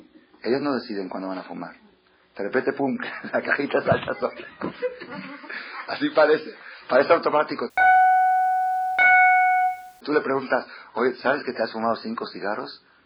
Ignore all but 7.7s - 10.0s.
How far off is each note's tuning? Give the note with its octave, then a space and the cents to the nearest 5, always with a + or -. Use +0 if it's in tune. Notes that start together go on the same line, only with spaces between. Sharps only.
F#5 +10
F#5 -5